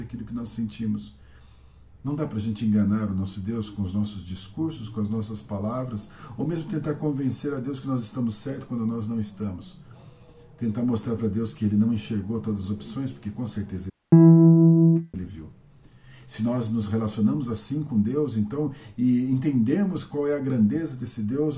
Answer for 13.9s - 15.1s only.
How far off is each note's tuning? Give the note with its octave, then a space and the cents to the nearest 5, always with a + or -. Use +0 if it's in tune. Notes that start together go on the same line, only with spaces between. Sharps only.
E3 +0 E4 +0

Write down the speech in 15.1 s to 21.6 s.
Ele viu. Se nós nos relacionamos assim com Deus, então, e entendemos qual é a grandeza desse Deus,